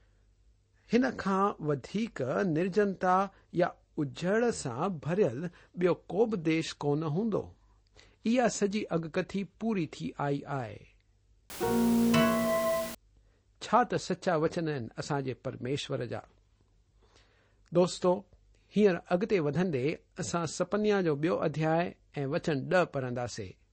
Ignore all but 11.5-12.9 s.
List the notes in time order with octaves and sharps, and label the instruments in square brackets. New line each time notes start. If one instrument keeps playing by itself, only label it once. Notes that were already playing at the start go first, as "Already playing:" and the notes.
[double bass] A#1 A#3 [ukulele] F#4 A#4
[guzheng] E3 E4 C#5 [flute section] E5 C6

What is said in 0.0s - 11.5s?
हिन खां वधीक निर्जनता या उजड़ सां भरियल ॿियो को बि देश कोन हूंदो इहा सॼी अॻकथी पूरी थी आई आहे